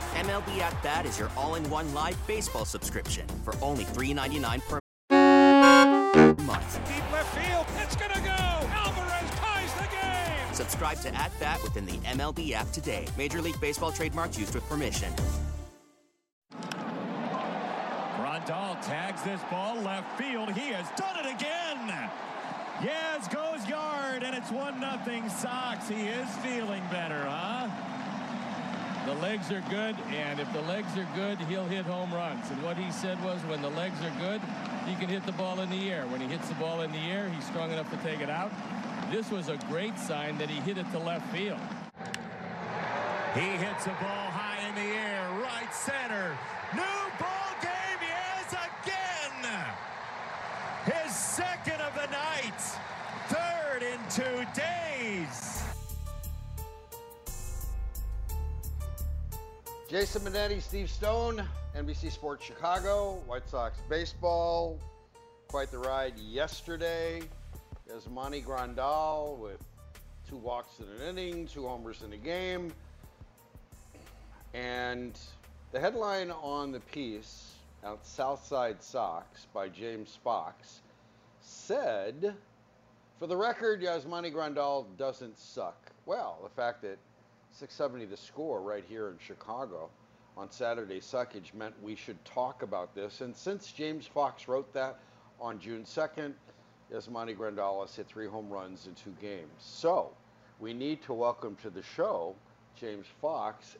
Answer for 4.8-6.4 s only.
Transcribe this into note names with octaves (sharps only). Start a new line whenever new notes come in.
C#4 F#4
C5 C#6 F6
G4
D#2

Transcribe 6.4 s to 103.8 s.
month. Deep left field, it's to go. Alvarez ties the game. Subscribe to At Bat within the MLB app today. Major League Baseball trademarks used with permission. Grandal tags this ball left field. He has done it again. Yes, goes yard, and it's 1 nothing Sox. He is feeling better, huh? The legs are good, and if the legs are good, he'll hit home runs. And what he said was when the legs are good, he can hit the ball in the air. When he hits the ball in the air, he's strong enough to take it out. This was a great sign that he hit it to left field. He hits a ball high in the air, right center. New ball game, yes, again. His second of the night, third in two days. Jason Benetti, Steve Stone, NBC Sports Chicago, White Sox baseball. Quite the ride yesterday. Yasmani Grandal with two walks in an inning, two homers in a game. And the headline on the piece out Southside Sox by James Fox said, for the record, Yasmani Grandal doesn't suck. Well, the fact that 670 the score right here in Chicago on Saturday Suckage meant we should talk about this. And since James Fox wrote that on June 2nd, Yasmani Grandal has hit three home runs in two games. So we need to welcome to the show James Fox.